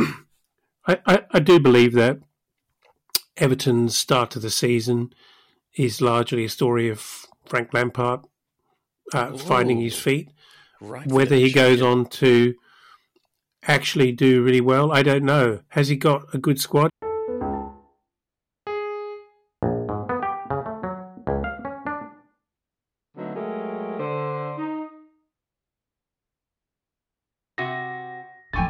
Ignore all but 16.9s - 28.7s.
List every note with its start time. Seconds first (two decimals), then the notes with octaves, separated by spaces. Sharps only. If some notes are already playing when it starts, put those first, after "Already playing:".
17.02 A4
17.28 B3
17.41 C#2
17.53 A5
18.67 G#4
19.63 A#1
19.89 G#2
20.09 B3
20.23 G4
20.50 C#3
20.66 A3
20.83 F#3
21.27 C#2
21.44 F5
21.65 C#4
21.87 D4
23.17 D3 F#3 A3 B3 C4 D#4
23.35 F#3 G#3 A3 G4 A#4
23.99 D3 C5
24.58 D#4
27.58 C3 F#4 A#6
28.53 A2 D3 F3 G5 G#5 C#6 A6